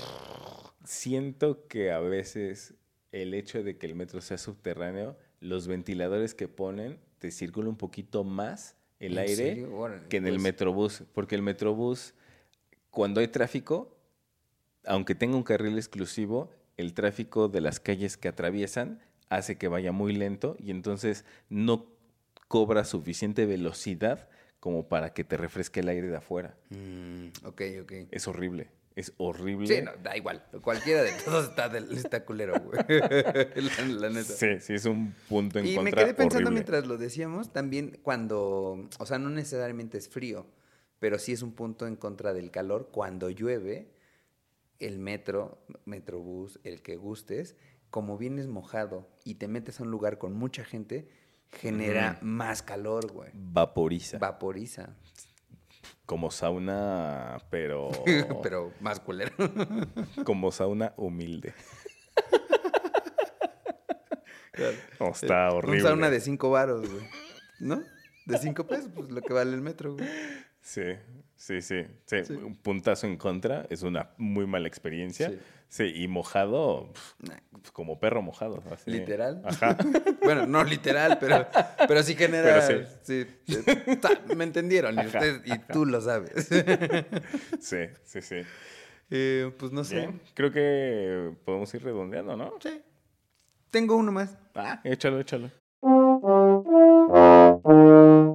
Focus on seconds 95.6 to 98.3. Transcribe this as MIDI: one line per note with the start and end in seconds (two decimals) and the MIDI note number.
95.85 96.12 60
96.25 96.55 55
96.68 97.04 64
97.10 97.47 41
97.67 98.27 51